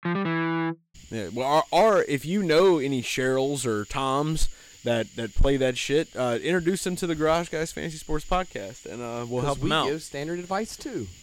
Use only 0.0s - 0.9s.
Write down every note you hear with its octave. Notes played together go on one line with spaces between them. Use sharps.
F3
G3
E3